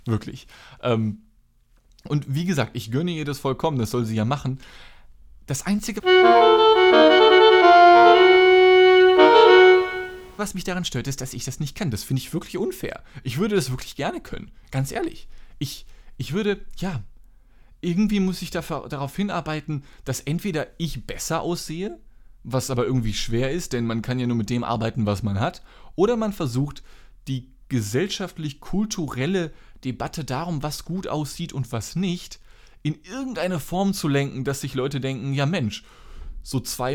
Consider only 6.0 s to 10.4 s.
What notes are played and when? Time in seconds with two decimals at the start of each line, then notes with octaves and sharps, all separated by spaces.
6.06 F#4
6.23 A#3 F4
6.34 A#4
6.40 A4
6.57 A4
6.75 F#4
6.92 A#3 D#4
7.10 F#4
7.20 A4
7.30 F#4
7.40 A4
7.50 F#4
7.62 F4
7.95 A#4
8.05 A4
8.14 F#4
9.18 D#4 F#4 A#4
9.34 A4
9.44 F#4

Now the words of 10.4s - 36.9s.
was mich daran stört, ist, dass ich das nicht kann. Das finde ich wirklich unfair. Ich würde das wirklich gerne können. Ganz ehrlich. Ich, ich würde, ja, irgendwie muss ich dafür, darauf hinarbeiten, dass entweder ich besser aussehe, was aber irgendwie schwer ist, denn man kann ja nur mit dem arbeiten, was man hat, oder man versucht, die gesellschaftlich-kulturelle Debatte darum, was gut aussieht und was nicht, in irgendeine Form zu lenken, dass sich Leute denken, ja Mensch, so zwei